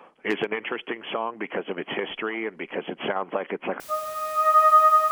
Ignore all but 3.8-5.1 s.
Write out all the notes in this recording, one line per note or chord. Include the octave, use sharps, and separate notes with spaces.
D#5